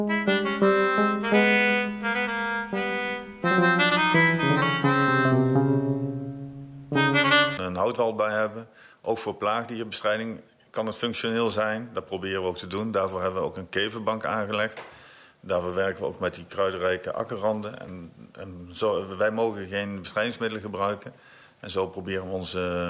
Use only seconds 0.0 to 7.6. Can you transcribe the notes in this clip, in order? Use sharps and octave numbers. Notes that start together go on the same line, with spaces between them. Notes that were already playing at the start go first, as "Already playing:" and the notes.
Already playing: G#3
E4
G3 D4
C#4
G3 C4
G#3
A#3
G#3 B3
A#3
B3
A#3
G3 B3
F3 C4
F#3
F3 C4
D4
D4
D#4
E3 E4
C#3 D#4
D3
C4
C#4
C#3 C4
C3
C3
B2
C#3
D3
C#3 D#4
D4
C#4
D4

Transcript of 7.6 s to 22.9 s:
een houtwal bij hebben. Ook voor plaagdierenbestrijding kan het functioneel zijn. Dat proberen we ook te doen. Daarvoor hebben we ook een keverbank aangelegd. Daarvoor werken we ook met die kruidenrijke akkerranden. En, en zo, wij mogen geen bestrijdingsmiddelen gebruiken. En zo proberen we onze